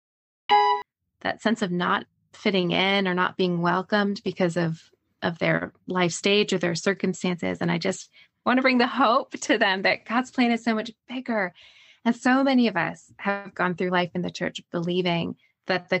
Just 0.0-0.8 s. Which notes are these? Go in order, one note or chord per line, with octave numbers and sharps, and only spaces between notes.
G#4 B5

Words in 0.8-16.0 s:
that sense of not fitting in or not being welcomed because of of their life stage or their circumstances. And I just want to bring the hope to them that God's plan is so much bigger. And so many of us have gone through life in the church believing that the